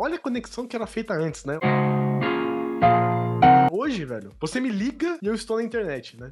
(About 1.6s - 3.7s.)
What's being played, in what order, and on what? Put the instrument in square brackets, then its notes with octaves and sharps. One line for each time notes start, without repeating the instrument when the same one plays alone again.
[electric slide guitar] C#3 G#3 D#4 F#4 C5
A#3 C#4 F4 G#4
[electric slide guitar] A#2 F3 A#3 F4 G#4 [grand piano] F5
[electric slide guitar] C#3 F3 C4 D#4 A#4 [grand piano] F#5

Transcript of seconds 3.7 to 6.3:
Hoje, velho, você me liga e eu estou na internet, né?